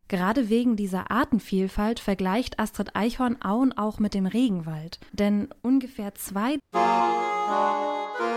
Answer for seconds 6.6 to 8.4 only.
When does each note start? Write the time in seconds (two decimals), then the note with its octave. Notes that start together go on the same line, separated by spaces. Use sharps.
6.74 F#3 A#3 F4 G#4
7.47 G#3 D4 F#4
8.14 B4
8.19 A#3 F4 A#4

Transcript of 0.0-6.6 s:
Gerade wegen dieser Artenvielfalt vergleicht Astrid Eichhorn Auen auch mit dem Regenwald. Denn ungefähr zwei